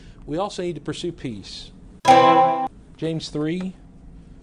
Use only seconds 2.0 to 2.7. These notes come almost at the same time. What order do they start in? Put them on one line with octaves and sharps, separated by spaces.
E4 C4 E3